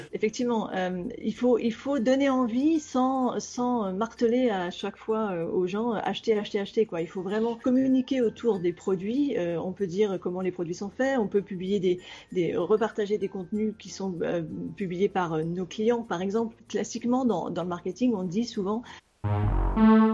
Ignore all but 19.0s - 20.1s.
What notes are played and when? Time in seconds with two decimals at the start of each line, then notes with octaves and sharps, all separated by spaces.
19.24 G#2
19.43 F#1
19.76 A3